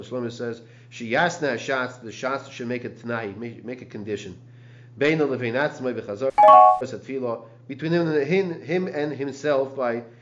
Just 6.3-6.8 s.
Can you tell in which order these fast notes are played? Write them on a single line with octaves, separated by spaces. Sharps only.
G#5 D#5 C#6 F#5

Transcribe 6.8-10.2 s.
him and him and himself by